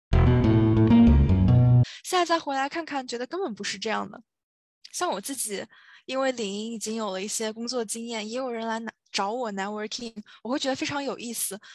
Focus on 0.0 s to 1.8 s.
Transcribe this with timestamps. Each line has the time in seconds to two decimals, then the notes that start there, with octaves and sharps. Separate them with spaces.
0.13 E1
0.27 B2
0.44 A2
0.77 A2
0.90 A#3
1.07 C#2
1.29 F#2
1.48 B2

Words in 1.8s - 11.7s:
现在再回来看看，觉得根本不是这样的。像我自己，因为领英已经有了一些工作经验，也有人来拿找我 networking，我会觉得非常有意思。